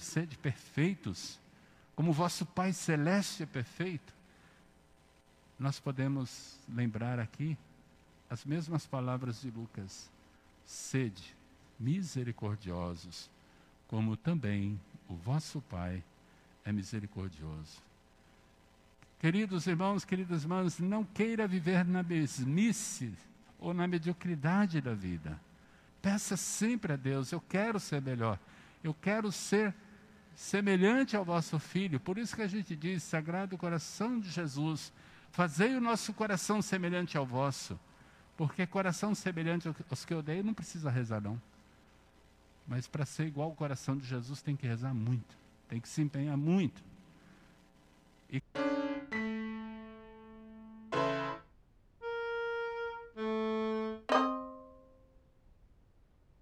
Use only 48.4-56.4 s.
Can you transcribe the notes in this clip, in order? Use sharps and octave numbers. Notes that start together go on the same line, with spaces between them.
D3 C#4 D4
A3 B6
C#3 E3 A4 B4 E5 C6
A#4
A3
C4 D#5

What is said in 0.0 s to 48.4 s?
sede perfeitos, como vosso Pai Celeste é perfeito, nós podemos lembrar aqui as mesmas palavras de Lucas: sede misericordiosos, como também o vosso Pai é misericordioso. Queridos irmãos, queridas irmãs, não queira viver na mesmice ou na mediocridade da vida. Peça sempre a Deus: eu quero ser melhor, eu quero ser semelhante ao vosso filho. Por isso que a gente diz: Sagrado coração de Jesus, fazei o nosso coração semelhante ao vosso. Porque coração semelhante aos que eu dei não precisa rezar, não. Mas para ser igual ao coração de Jesus tem que rezar muito, tem que se empenhar muito. E